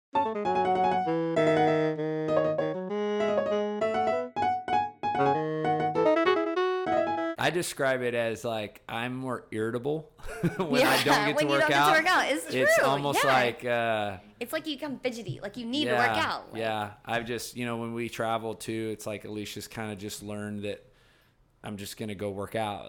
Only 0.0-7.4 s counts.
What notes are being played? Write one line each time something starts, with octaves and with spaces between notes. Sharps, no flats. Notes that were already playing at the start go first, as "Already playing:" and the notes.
C#4 A5
A3
G#3
F#3 G#5
G#5
F#5
F#5
G#5
F#5
E3
D#3 E5
E5
F#5
E5
D#3
D#5
C#5
D#5
D#3 C#5
F#3
G#3
E5
D#5
C#5
G#3 D#5
A3 E5
F#5
B3 E5
G#5
F#5
F#5
G#5
G#5
C#3 F#5
G#5
D#3
F#5
F#5
E3 A4
D#4
E4
F#4 G#4
E4
E4
F#4
E4 F#5
D#5
E5
G#5
E4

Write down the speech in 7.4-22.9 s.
But. I describe it as like I'm more irritable when yeah, I don't get to work out. To work out. It's true. It's almost yeah. like uh, it's like you become fidgety, like you need yeah, to work out. Like, yeah, I've just you know when we travel too, it's like Alicia's kind of just learned that I'm just gonna go work out.